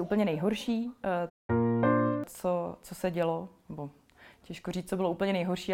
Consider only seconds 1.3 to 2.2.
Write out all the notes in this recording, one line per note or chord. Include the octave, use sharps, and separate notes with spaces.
A#2 A#4
D4 C5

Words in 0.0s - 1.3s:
úplně nejhorší, e,